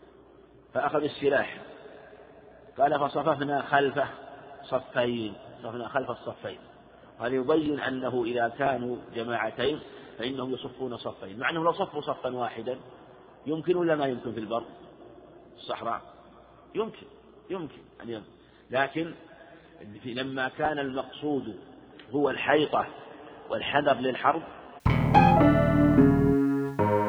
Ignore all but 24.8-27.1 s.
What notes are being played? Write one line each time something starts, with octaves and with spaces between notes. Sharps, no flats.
D#1 C3
F2 G5 G#5
D4 E5
C#3
G#2